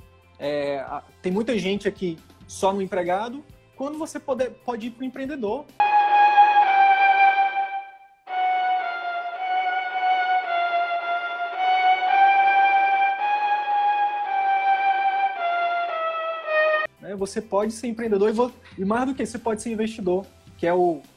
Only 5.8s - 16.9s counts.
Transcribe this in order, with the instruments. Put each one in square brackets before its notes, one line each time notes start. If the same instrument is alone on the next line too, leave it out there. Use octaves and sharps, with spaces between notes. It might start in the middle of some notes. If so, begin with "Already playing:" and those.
Already playing: [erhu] G#5
G#5
G5
F#5
F5
F#5
F#5
F5
F5
F#5
G5
G#5
G#5
G5
F5
E5
D#5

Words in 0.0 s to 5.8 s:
É, tem muita gente aqui só no empregado, quando você pode, pode ir para o empreendedor.